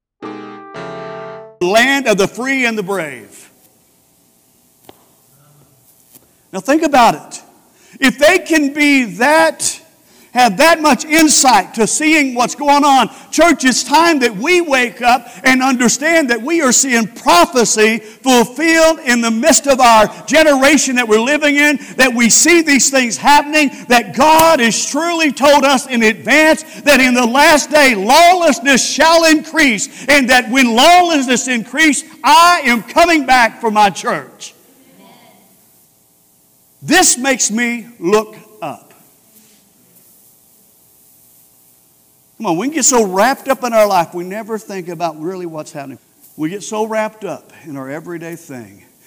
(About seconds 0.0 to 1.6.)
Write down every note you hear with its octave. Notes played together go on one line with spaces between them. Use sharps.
B2 G#3 D#4 G4 A4 D6
E2 C#3 F3 A3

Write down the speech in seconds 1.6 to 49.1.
land of the free and the brave. Now think about it. If they can be that have that much insight to seeing what's going on. Church, it's time that we wake up and understand that we are seeing prophecy fulfilled in the midst of our generation that we're living in, that we see these things happening, that God has truly told us in advance that in the last day lawlessness shall increase, and that when lawlessness increase, I am coming back for my church. This makes me look Come on, we can get so wrapped up in our life, we never think about really what's happening. We get so wrapped up in our everyday thing,